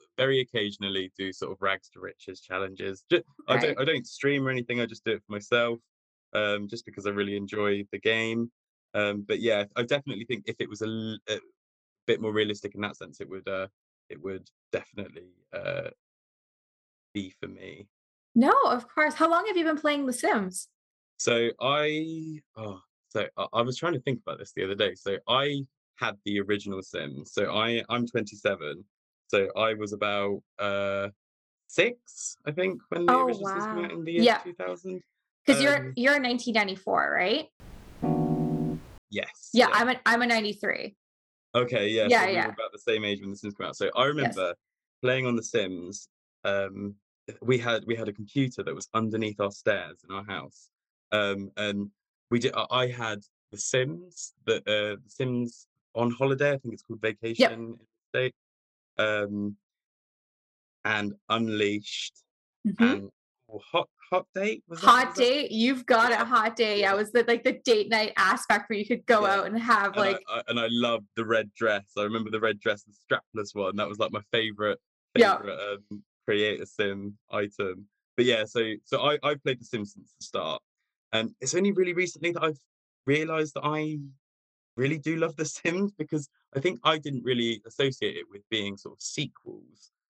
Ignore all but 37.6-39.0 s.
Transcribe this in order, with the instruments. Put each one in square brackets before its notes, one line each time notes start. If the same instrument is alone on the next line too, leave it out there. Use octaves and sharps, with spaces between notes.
[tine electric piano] D#3 E3 A#3 B3 D4 F#4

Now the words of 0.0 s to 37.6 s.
very occasionally do sort of rags to riches challenges. Just, I don't I don't stream or anything. I just do it for myself, um, just because I really enjoy the game. Um, but yeah, I definitely think if it was a, a bit more realistic in that sense, it would uh, it would definitely uh, be for me. No, of course. How long have you been playing The Sims? So I oh so I, I was trying to think about this the other day. So I had the original Sims. So I I'm 27. So I was about uh six, I think, when the Oh original Sims came out in the year Yeah. 2000. Because you're Um, you're 1994, right?